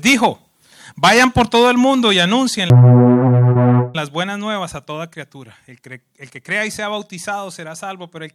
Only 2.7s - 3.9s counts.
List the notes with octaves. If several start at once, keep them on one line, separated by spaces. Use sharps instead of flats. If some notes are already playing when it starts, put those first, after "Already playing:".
Already playing: B2
C3
B2
B2